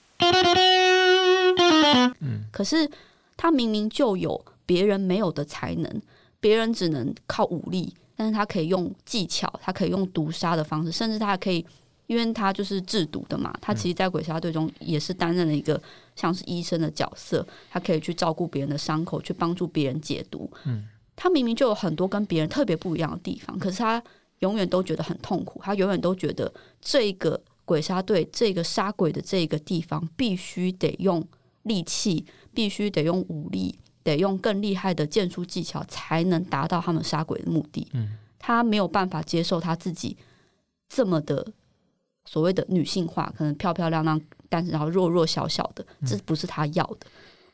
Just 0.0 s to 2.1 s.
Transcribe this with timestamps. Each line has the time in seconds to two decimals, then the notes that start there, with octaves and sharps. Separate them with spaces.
0.22 F4
0.33 F#4
0.44 F4
0.56 F#4
1.59 F4
1.70 D#4
1.82 D4
1.93 B3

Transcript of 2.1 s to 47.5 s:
嗯，可是他明明就有别人没有的才能，别人只能靠武力。但是他可以用技巧，他可以用毒杀的方式，甚至他还可以，因为他就是制毒的嘛。他其实，在鬼杀队中也是担任了一个像是医生的角色，他可以去照顾别人的伤口，去帮助别人解毒。嗯，他明明就有很多跟别人特别不一样的地方，可是他永远都觉得很痛苦，他永远都觉得这个鬼杀队这个杀鬼的这个地方必须得用利器，必须得用武力。得用更厉害的剑术技巧才能达到他们杀鬼的目的。嗯，他没有办法接受他自己这么的所谓的女性化，可能漂漂亮亮，但是然后弱弱小小的，这不是他要的。